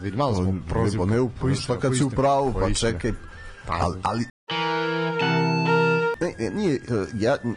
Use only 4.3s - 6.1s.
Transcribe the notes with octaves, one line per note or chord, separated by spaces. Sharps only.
E3 A#4
C3 E3 F#5 A5
A#4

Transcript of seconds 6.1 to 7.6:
ne, ne, nije, e, ja,